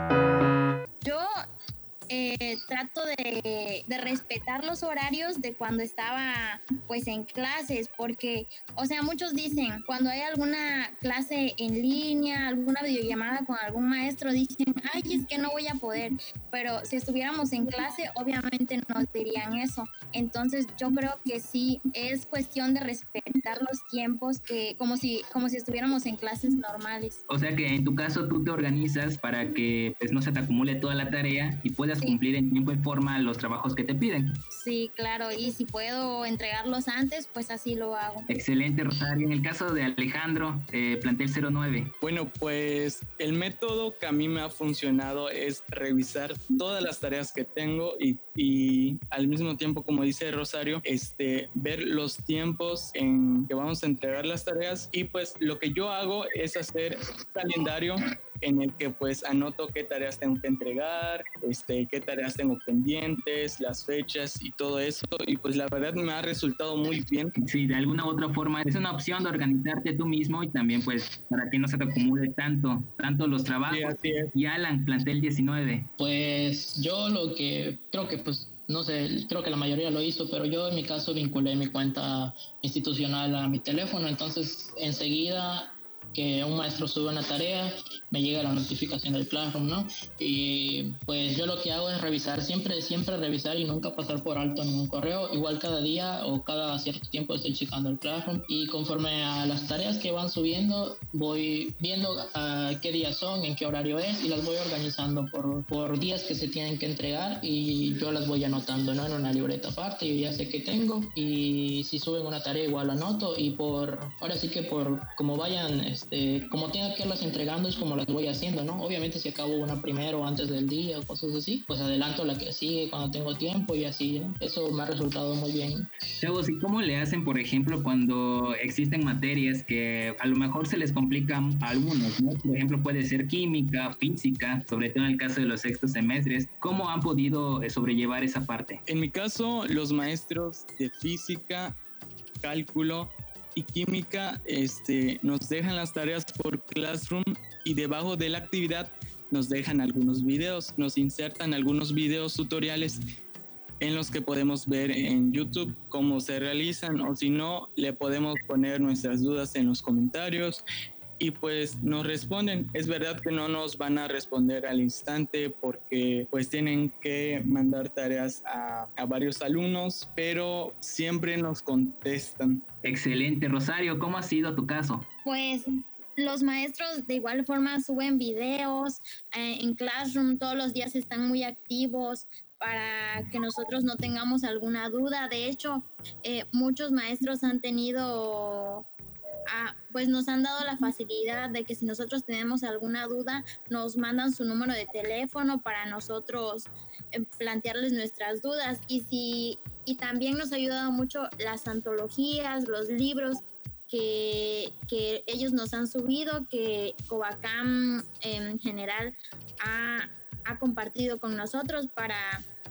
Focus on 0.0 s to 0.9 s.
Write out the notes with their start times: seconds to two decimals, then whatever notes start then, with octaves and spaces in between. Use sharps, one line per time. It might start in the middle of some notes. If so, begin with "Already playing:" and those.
Already playing: E2
0.10 C#3 B4
0.41 C#3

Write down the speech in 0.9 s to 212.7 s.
Yo eh, trato de, respetar los horarios de cuando estaba pues en clases, porque, o sea, muchos dicen, cuando hay alguna clase en línea, alguna videollamada con algún maestro, dicen, ay, es que no voy a poder, pero si estuviéramos en clase, obviamente nos dirían eso. Entonces yo creo que sí, es cuestión de respetar los tiempos, que como si, como si estuviéramos en clases normales. O sea que en tu caso tú te organizas para que pues, no se te acumule toda la tarea y puedas cumplir en tiempo y forma los trabajos que te piden. Sí, claro, y si puedo entregarlos antes, pues así lo hago. Excelente, Rosario. En el caso de Alejandro, eh, plantel 09. Bueno, pues el método que a mí me ha funcionado es revisar todas las tareas que tengo y, y al mismo tiempo, como dice Rosario, este, ver los tiempos en que vamos a entregar las tareas. Y pues lo que yo hago es hacer un calendario en el que pues anoto qué tareas tengo que entregar, este, qué tareas tengo pendientes, las fechas y todo eso. Y pues la verdad me ha resultado muy bien. Sí, de alguna u otra forma es una opción de organizarte tú mismo y también pues para que no se te acumule tanto, tanto los trabajos. y Alan, plantel 19. Pues yo lo que creo que pues no sé, creo que la mayoría lo hizo, pero yo en mi caso vinculé mi cuenta institucional a mi teléfono, entonces enseguida que un maestro sube una tarea, me llega la notificación del Classroom, ¿no? Y pues yo lo que hago es revisar, siempre, siempre revisar y nunca pasar por alto ningún correo. Igual cada día o cada cierto tiempo estoy checando el Classroom y conforme a las tareas que van subiendo, voy viendo a qué días son, en qué horario es y las voy organizando por, por días que se tienen que entregar y yo las voy anotando, ¿no? En una libreta aparte, yo ya sé qué tengo y si suben una tarea igual la anoto y por, ahora sí que por como vayan este, como tenga que irlas entregando es como las voy haciendo, ¿no? Obviamente si acabo una primero antes del día o cosas así, pues adelanto la que sigue cuando tengo tiempo y así, ¿no? Eso me ha resultado muy bien. Chavos, ¿y cómo le hacen, por ejemplo, cuando existen materias que a lo mejor se les complican a algunos, ¿no? Por ejemplo, puede ser química, física, sobre todo en el caso de los sextos semestres. ¿Cómo han podido eh, sobrellevar esa parte? En mi caso, los maestros de física, cálculo, y química este, nos dejan las tareas por Classroom y debajo de la actividad nos dejan algunos videos, nos insertan algunos videos tutoriales en los que podemos ver en YouTube cómo se realizan o si no, le podemos poner nuestras dudas en los comentarios y pues nos responden. Es verdad que no nos van a responder al instante porque pues tienen que mandar tareas a, a varios alumnos, pero siempre nos contestan. Excelente, Rosario, ¿cómo ha sido tu caso? Pues los maestros de igual forma suben videos eh, en Classroom, todos los días están muy activos para que nosotros no tengamos alguna duda. De hecho, eh, muchos maestros han tenido pues nos han dado la facilidad de que si nosotros tenemos alguna duda, nos mandan su número de teléfono para nosotros eh, plantearles nuestras dudas. Y, si, y también nos ha ayudado mucho las antologías, los libros que, que ellos nos han subido, que Covacam en general ha, ha compartido con nosotros para,